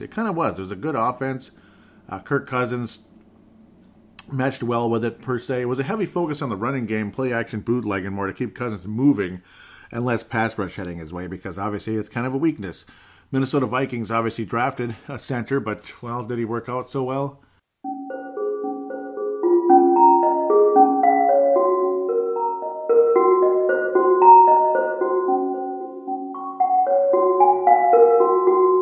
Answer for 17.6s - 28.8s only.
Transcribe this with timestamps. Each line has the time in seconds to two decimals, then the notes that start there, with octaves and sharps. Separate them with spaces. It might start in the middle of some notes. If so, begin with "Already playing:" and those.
17.84 C#4
18.10 C5
18.37 G#4
18.63 C#4
18.90 C5
19.17 G#4
19.43 F4
19.69 C#4
19.96 A#5
20.23 D#5
20.50 G#4
20.76 C#4
21.03 F5
21.29 C#5
21.56 F#4
21.82 C#4
22.09 A#4
22.36 A#5
22.62 D#5
22.89 A#4
23.16 F#4
23.42 D#5
23.69 C5
23.95 F#4
24.22 A#5
24.48 D#5
24.75 C5
25.01 F#4
25.28 C#4
25.54 C5
25.81 F#4
26.07 C#4
26.34 C#6
26.60 F#5
26.87 C#5
27.13 F#4
27.40 G#5
27.67 F5
27.93 A#4
28.20 F#4
28.47 F#4